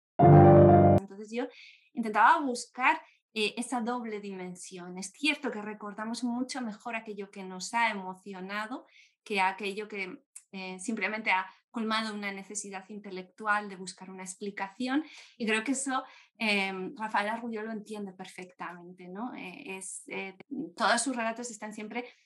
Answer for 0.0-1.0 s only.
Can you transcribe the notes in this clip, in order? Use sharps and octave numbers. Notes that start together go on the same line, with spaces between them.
G2 D3 F3 F5
G5
D5
D#5
F5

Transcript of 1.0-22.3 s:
Entonces yo intentaba buscar eh, esa doble dimensión. Es cierto que recordamos mucho mejor aquello que nos ha emocionado que aquello que eh, simplemente ha colmado una necesidad intelectual de buscar una explicación y creo que eso em, Rafael Argulló lo entiende perfectamente. ¿no? es, todos sus relatos están siempre